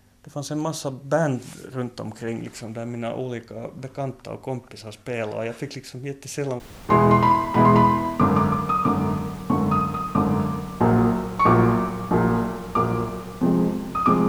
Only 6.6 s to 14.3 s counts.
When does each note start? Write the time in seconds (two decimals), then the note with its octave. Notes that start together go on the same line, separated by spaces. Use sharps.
6.89 E2 B2 G#3 B3 E4 C6
7.11 C6
7.23 B5
7.54 E2 B2 G#3 B3 E4 B5
7.65 C6
7.76 B5
8.19 G#1 F#2 D3 D6
8.36 D6
8.52 D6
8.69 D#6
8.85 G#1 F#2 D3 D6
9.50 G#1 F#2 D3 C#6
9.71 D#6
9.94 D#6
10.15 G#1 F#2 D3 D6
10.80 A#1 A#2 F#3
11.39 C#6
11.45 A#1 A#2 F#3 D6
12.11 A#1 A#2 F#3
12.75 A#1 A#2 F#3 D6
13.41 F2 C3 F3 G#3
13.95 D#6
14.06 C3 F3 G#3 D6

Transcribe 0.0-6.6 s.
det fanns en massa band runt omkring liksom, där mina olika bekanta och kompisar spelade och jag fick liksom jättesällan